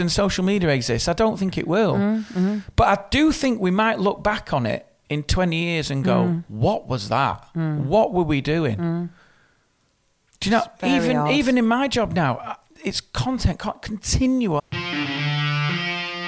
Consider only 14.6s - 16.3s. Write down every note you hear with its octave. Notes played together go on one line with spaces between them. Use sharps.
F3
D3
C#3
D3
F3